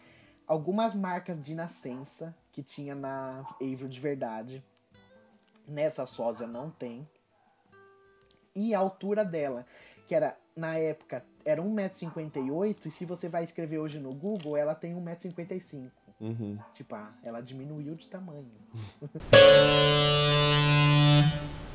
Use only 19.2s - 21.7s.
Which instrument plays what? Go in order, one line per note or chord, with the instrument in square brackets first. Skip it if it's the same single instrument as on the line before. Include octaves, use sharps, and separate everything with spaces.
[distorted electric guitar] D3 [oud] C#5